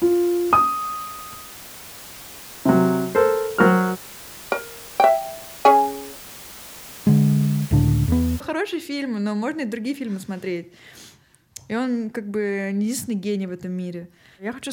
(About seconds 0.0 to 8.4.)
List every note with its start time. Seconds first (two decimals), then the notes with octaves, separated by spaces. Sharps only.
0.02 F4
0.53 D#6
2.65 C3 F#3
3.15 A4 A#4 C5
3.58 F#3 F#4 A#4 C5 F6
4.52 A#4
5.00 E5 G5
5.65 C#4 G#4 G#5
7.07 D3 G#3
7.71 C#2 A2 D3 D4
8.08 E2 B3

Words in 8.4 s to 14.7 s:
хорошие фильмы, но можно и другие фильмы смотреть. И он как бы не единственный гений в этом мире. Я хочу